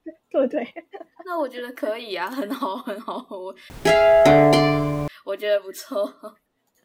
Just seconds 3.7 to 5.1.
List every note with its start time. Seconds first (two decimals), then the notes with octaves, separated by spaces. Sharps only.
3.85 G#4 E5 F5
4.26 D3
4.53 D5 C6